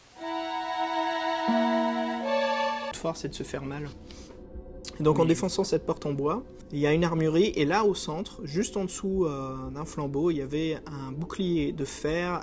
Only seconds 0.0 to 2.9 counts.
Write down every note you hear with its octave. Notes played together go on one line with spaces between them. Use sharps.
E4 F#5 A#5
A#3 E5
C#5 D5 A5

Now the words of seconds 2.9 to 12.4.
de force et de se faire mal. Et donc en défonçant cette porte en bois, il y a une armurerie et là au centre, juste en dessous euh, d'un flambeau, il y avait un bouclier de fer